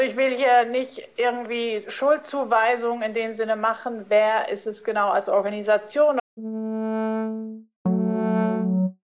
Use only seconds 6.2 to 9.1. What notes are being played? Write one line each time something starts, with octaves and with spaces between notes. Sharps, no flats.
A3
F#3 A3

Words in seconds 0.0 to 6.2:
ich will hier nicht irgendwie Schuldzuweisungen in dem Sinne machen, wer ist es genau als Organisation